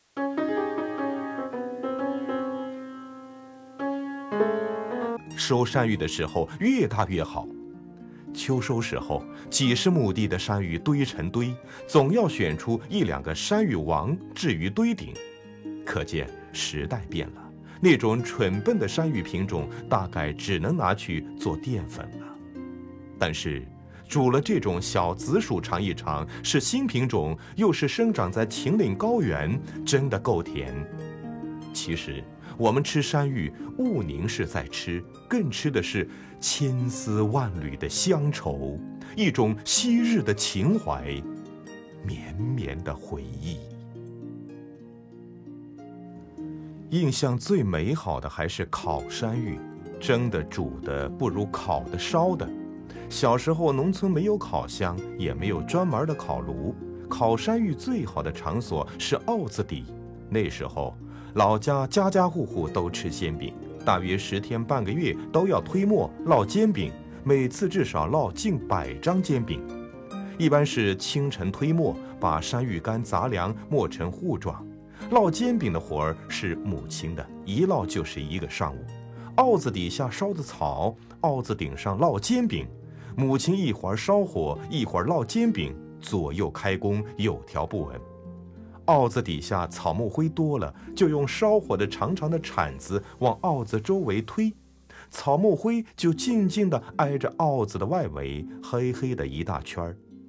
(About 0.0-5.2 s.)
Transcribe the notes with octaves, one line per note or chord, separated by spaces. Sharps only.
C#4
D#4
G#4
G4
D#4
C#4
C4
B3
C4
C#4
C4
C#4
G#3
A3
B3
A#3